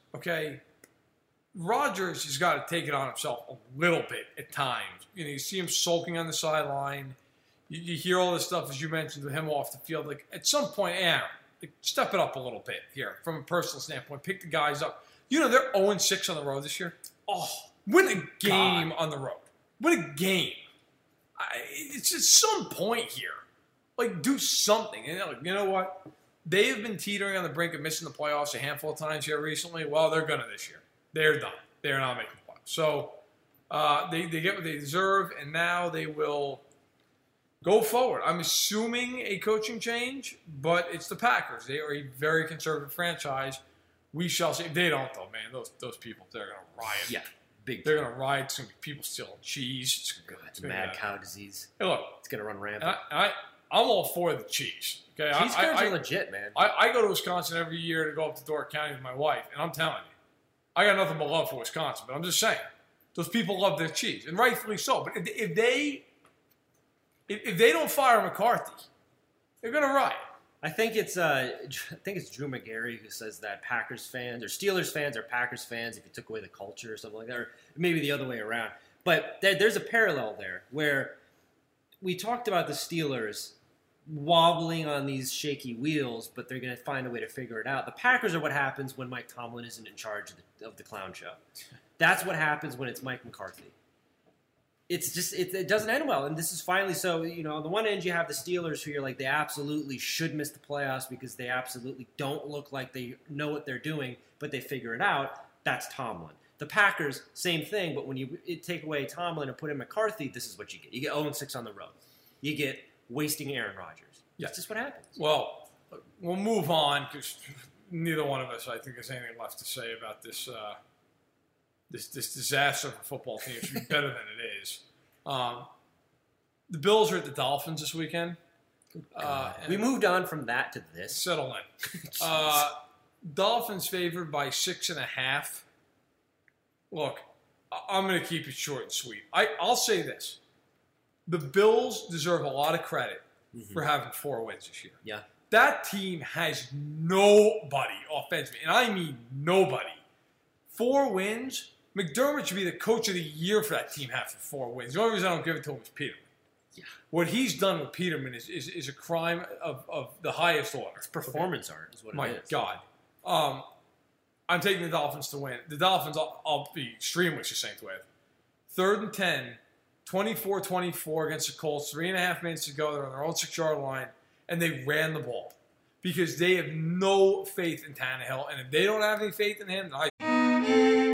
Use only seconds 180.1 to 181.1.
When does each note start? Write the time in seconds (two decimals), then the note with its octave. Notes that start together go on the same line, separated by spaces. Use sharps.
180.21 B3 D#4
180.63 C4 A4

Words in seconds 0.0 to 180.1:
okay? Rodgers has got to take it on himself a little bit at times. You know, you see him sulking on the sideline. You, you hear all this stuff as you mentioned with him off the field. Like at some point, yeah, like, step it up a little bit here from a personal standpoint. Pick the guys up. You know, they're 0 6 on the road this year. Oh, win a game on the road. Win a game. I, it's at some point here. Like, do something. And like, you know what? They have been teetering on the brink of missing the playoffs a handful of times here recently. Well, they're going to this year. They're done. They're not making the playoffs. So uh, they, they get what they deserve, and now they will go forward. I'm assuming a coaching change, but it's the Packers. They are a very conservative franchise We shall see. If they don't, though, man, those those people, they're going to riot. Yeah, big. They're going to riot. It's going to be people stealing cheese. It's gonna, God, it's mad be- cow disease. Hey, look, It's gonna run rampant. I, I, I'm all for the cheese. Okay, Cheese I, curds I, are legit, man. I, I go to Wisconsin every year to go up to Door County with my wife, and I'm telling you, I got nothing but love for Wisconsin. But I'm just saying, those people love their cheese, and rightfully so. But if, if they if, they don't fire McCarthy, they're going to riot. I think it's uh, I think it's Drew Magary who says that Packers fans or Steelers fans are Packers fans if you took away the culture or something like that, or maybe the other way around. But there, there's a parallel there where we talked about the Steelers wobbling on these shaky wheels, but they're going to find a way to figure it out. The Packers are what happens when Mike Tomlin isn't in charge of the, of the clown show. That's what happens when it's Mike McCarthy. It's just it, it doesn't end well, and this is finally so. You know, on the one end, you have the Steelers who you're like they absolutely should miss the playoffs because they absolutely don't look like they know what they're doing, but they figure it out. That's Tomlin. The Packers, same thing, but when you take away Tomlin and put in McCarthy, this is what you get. You get 0 6 on the road. You get wasting Aaron Rodgers. Yeah. That's just what happens. Well, we'll move on because neither one of us, I think, has anything left to say about this uh, this this disaster of a football team. It should be better than it is. Um, the Bills are at the Dolphins this weekend. Uh, We moved on from that to this. settle in. Uh, Dolphins favored by six and a half. Look, I'm going to keep it short and sweet. I, I'll say this: the Bills deserve a lot of credit for having four wins this year. Yeah. That team has nobody offensively, and I mean nobody. Four wins. McDermott should be the coach of the year for that team after four wins. The only reason I don't give it to him is Peterman. Yeah. What he's done with Peterman is, is, is a crime of, of the highest order. Performance art is what it is. My it is. God. Um, I'm taking the Dolphins to win. The Dolphins, I'll, I'll be extremely succinct with. Third and 10, 24 24 against the Colts, three and a half minutes to go. They're on their own six yard line, and they ran the ball because they have no faith in Tannehill. And if they don't have any faith in him, I